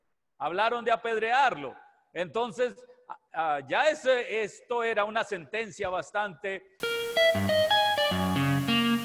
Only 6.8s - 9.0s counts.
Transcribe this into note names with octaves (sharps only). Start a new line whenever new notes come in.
A#4
E5
G2
D#5
G#5
D5
F#2
C#3
A#3